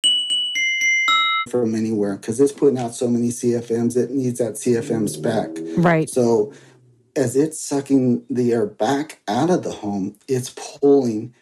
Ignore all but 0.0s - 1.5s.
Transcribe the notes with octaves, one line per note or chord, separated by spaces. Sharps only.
F#7
F#7
C7
C7
E6